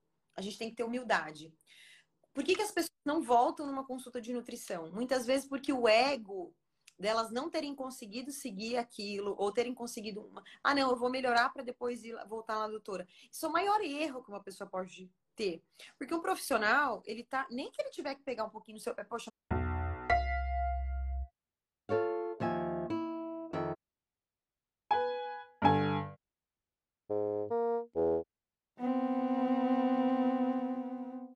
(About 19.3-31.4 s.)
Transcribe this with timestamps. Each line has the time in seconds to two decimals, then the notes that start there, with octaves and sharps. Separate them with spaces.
19.51 B1 E2
20.10 C2 F5 B6
21.89 F4 G4 A4 C#5 F5
22.40 D#2 F3 E5 G#5
22.90 E4
23.53 F2 D#3 E5
24.91 B4 G#5
25.62 G2 D3 G#5
27.10 G#2
27.51 A#3
27.96 E2
28.79 B3 C4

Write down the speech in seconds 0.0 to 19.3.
a gente tem que ter humildade. Por que, que as pessoas não voltam numa consulta de nutrição? Muitas vezes porque o ego delas não terem conseguido seguir aquilo ou terem conseguido uma... ah não eu vou melhorar para depois ir, voltar na doutora isso é o maior erro que uma pessoa pode ter porque um profissional ele tá nem que ele tiver que pegar um pouquinho no seu pé poxa